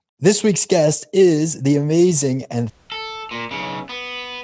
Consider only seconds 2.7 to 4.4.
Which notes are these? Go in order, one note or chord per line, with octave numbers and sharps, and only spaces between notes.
A4
A#2
B1 C#3
B3